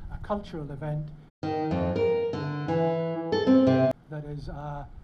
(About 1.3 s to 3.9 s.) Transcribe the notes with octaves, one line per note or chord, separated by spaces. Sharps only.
D#3
F2
A#4
D3
E3
A4
C4
C3